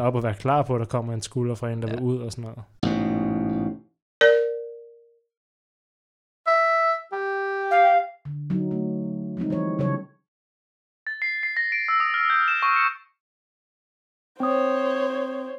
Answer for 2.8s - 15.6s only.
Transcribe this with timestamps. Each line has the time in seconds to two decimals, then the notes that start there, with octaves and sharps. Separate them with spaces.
2.83 A1 G#2 B2
4.21 A#4 D5
6.47 E5
7.12 G4
7.71 F5
8.25 D3
8.50 F#3 D#4
8.71 A3
9.37 F3 G#3 C4 D#4
9.50 E3 G3 C#5
9.79 C#3 E3 F#3 A4 C#5
11.07 A6
11.22 C7
11.43 C7
11.57 A#6
11.72 D7
11.88 E6
12.00 D#6
12.14 F6
12.30 G6
12.48 E7
12.63 C#6
12.76 C#7
14.40 C4 C5 C#5 D#6